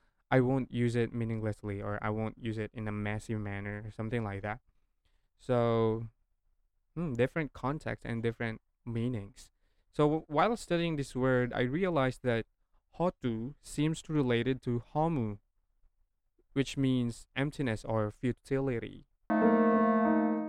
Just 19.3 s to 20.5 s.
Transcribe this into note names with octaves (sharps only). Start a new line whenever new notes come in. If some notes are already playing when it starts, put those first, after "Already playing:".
Already playing: F3 A3 D#4
A#3
A#3
D#4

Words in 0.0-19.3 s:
I won't use it meaninglessly or I won't use it in a messy manner, something like that. So, hmm, different contexts and different meanings. So, while studying this word, I realized that hotu seems to related to homu, which means emptiness or futility.